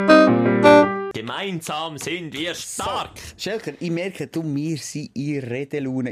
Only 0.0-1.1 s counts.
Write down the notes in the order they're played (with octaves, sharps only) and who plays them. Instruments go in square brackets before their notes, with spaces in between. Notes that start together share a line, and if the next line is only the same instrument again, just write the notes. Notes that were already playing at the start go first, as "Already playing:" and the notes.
Already playing: [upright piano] G3
[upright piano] C4 [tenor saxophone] D#4
[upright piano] A#2
G3
[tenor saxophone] D4 [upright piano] G4
[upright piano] G4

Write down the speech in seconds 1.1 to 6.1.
Gemeinsam sind wir stark! Schelker, ich merke, du, wir sind in Redelaune.